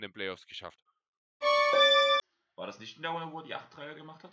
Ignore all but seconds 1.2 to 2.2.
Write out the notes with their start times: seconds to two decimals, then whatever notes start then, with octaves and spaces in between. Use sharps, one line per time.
1.41 D5 C#6
1.73 C#5 D6 A6